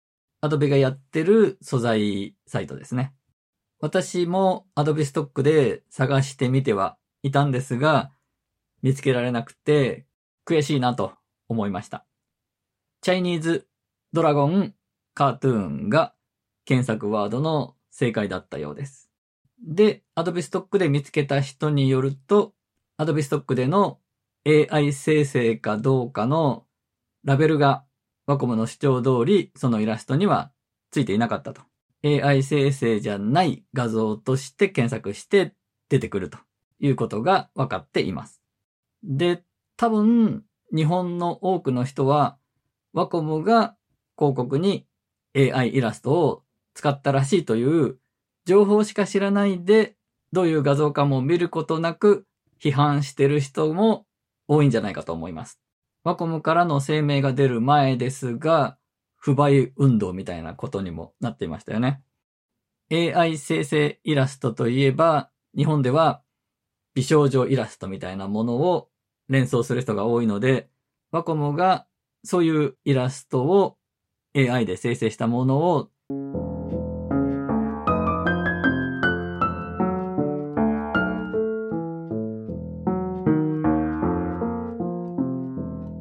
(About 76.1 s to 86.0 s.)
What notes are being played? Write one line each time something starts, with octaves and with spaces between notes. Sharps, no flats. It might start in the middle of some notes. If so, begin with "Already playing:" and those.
Already playing: C#3
E1
E1
C#3
D2
F1 D#6
D6
F3 G6
G#6
C3 G6
F2 F#6
E1 E6
F#3
D3
D2
B1 F6
A3
E3
A2
E1
F#3
D#3
D#2
F2
A#3
F3
C3
E1